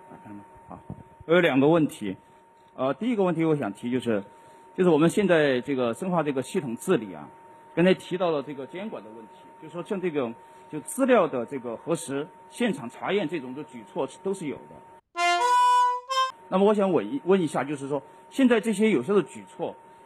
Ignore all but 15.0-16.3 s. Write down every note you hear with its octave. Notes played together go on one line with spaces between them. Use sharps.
F4
B4
C5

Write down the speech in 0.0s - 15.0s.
好，我有两个问题，呃，第一个问题我想提就是，就是我们现在这个深化这个系统治理啊，刚才提到了这个监管的问题，就是说像这种就资料的这个核实、现场查验这种的举措是都是有的。